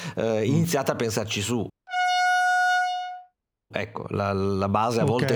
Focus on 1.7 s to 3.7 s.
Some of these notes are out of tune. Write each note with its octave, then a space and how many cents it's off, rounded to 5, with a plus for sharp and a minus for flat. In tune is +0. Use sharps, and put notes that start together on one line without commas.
F#5 -30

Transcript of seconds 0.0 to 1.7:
eh, iniziate a pensarci su.